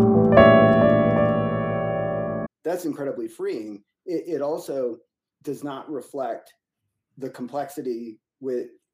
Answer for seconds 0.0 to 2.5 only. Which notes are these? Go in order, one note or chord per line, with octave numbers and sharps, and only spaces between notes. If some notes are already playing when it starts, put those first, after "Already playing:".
Already playing: A#1 A2 G3
E3
D5
A#1 C#5 E5
E3
A#1 D5
E3
D5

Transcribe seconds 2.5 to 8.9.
that's incredibly freeing. It, it also does not reflect the complexity with